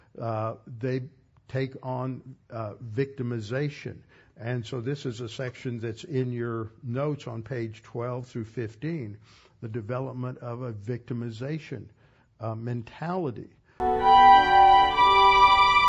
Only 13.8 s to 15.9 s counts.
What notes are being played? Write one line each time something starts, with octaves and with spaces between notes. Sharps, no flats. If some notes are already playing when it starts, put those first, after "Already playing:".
Already playing: B3 F#4 A4
G5 B5
D4 F#4 A4
G5 B5
D4 G4 B5 D6